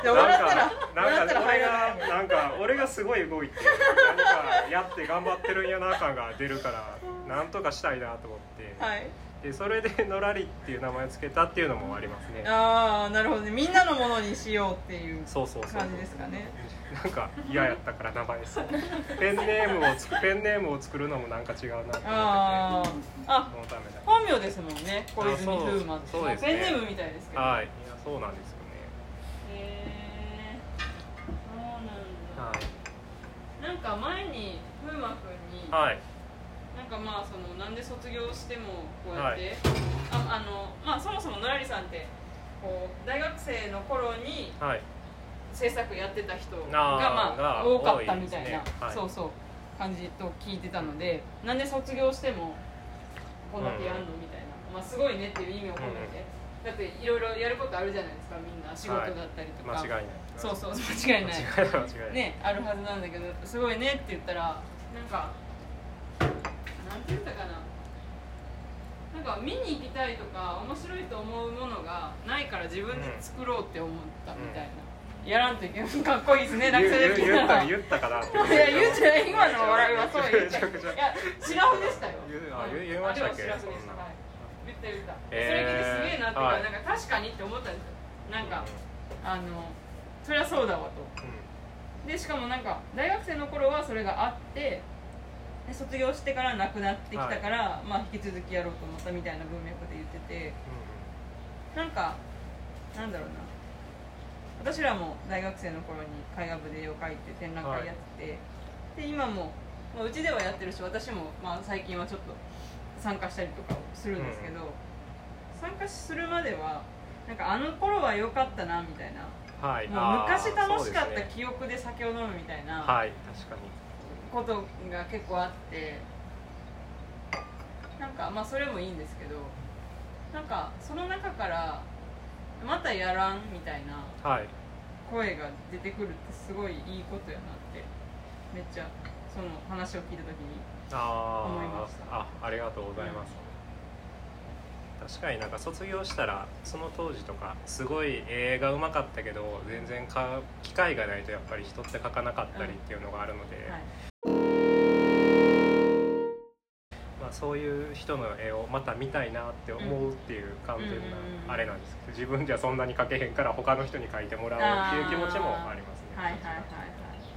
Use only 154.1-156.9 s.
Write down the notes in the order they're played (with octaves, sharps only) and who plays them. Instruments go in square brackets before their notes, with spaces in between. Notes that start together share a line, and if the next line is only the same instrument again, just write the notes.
[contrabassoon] D#1 [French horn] A#4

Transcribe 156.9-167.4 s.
まあ、そういう人の絵をまた見たいなって思うっていう完全うんうんうんうん。なあれなんです。けど自分じゃそんなに描けへんから他の人に描いてもらおうっていう気持ちもありますね。はいはいはいはい、